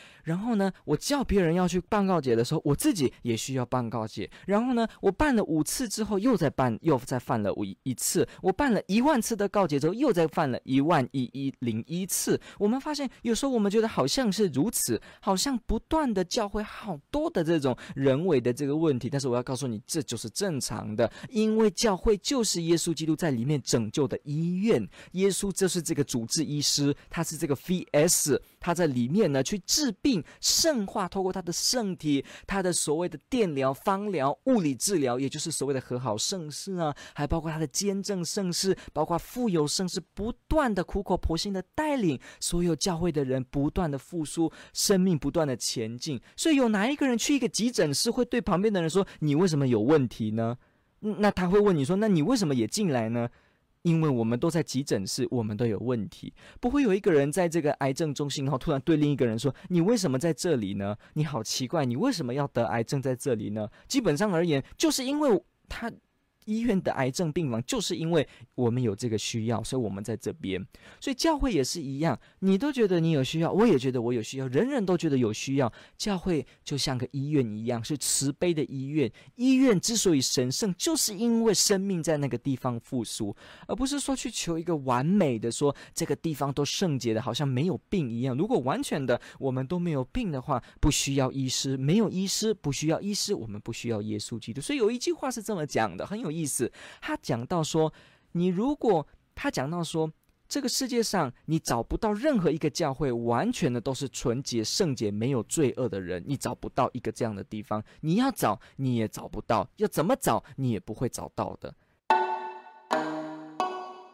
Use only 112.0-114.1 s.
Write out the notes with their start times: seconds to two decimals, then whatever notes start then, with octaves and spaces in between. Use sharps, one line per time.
112.10 F#4 A5
112.91 D#3 B3
113.60 F#4